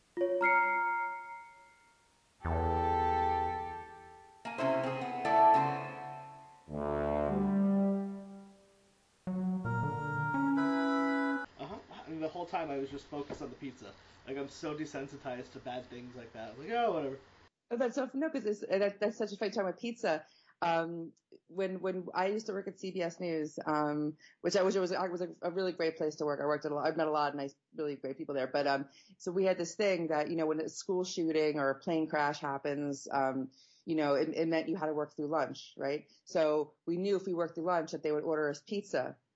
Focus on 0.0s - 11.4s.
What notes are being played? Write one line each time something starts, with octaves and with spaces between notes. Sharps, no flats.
F4 C#5
A#5 F6 C7 C#7
E2 G4 A4
A#3 G#5
C3 C#4 E4 C5
C4 G#4
B3
A3 E4 A4 D5
C#3 B3 F4 C5
D2
G3
F#3
A#2 A#4
D3
C#4
E4 B4 B5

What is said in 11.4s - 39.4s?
Uh huh. And the whole time I was just focused on the pizza. Like I'm so desensitized to bad things like that. I was like, oh, whatever. Oh, that's so no, because that, that's such a funny time with pizza. um, when when I used to work at CBS News, um, which I wish it was I was a, a really great place to work. I worked at a lot, I've met a lot of nice, really great people there. But um, so we had this thing that you know when a school shooting or a plane crash happens, um, you know, it, it meant you had to work through lunch, right? So we knew if we worked through lunch that they would order us pizza.